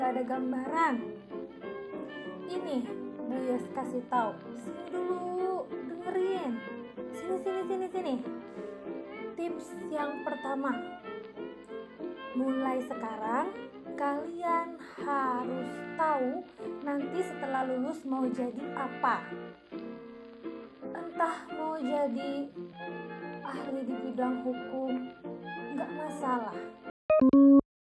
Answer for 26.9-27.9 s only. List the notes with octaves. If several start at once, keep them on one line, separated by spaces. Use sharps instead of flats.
D#5
C4
C#4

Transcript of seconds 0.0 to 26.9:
gak ada gambaran ini Bu Yes kasih tahu. Sini dulu, dengerin. Sini sini sini sini. Tips yang pertama. Mulai sekarang kalian harus tahu nanti setelah lulus mau jadi apa. Entah mau jadi ahli di bidang hukum, nggak masalah.